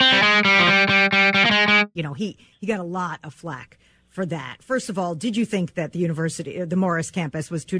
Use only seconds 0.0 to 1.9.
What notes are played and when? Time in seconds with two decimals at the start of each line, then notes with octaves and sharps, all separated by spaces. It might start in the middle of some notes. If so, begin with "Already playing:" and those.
0.01 C4
0.13 G3
0.23 G#3
0.45 G3
0.59 F3
0.67 G3
0.89 G3
1.13 G3
1.34 G3
1.45 A#3
1.51 G#3
1.68 G#3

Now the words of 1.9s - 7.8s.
You know, he, he got a lot of flack for that. First of all, did you think that the university, uh, the Morris campus was too